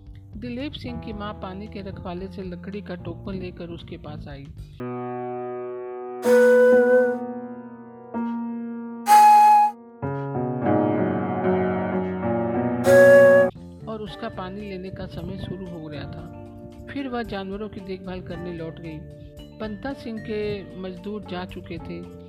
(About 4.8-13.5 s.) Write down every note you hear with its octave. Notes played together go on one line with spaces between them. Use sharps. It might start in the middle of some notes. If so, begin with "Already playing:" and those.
Already playing: B2
A#3 B4
B3
A#3
G#5
C#3
B2
A#2
G#2
F#2
F#2
F#2
A#2
B2
B2 C#5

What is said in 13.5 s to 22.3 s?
और उसका पानी लेने का समय शुरू हो गया था। फिर वह जानवरों की देखभाल करने लौट गई। पंता सिंह के मजदूर जा चुके थे।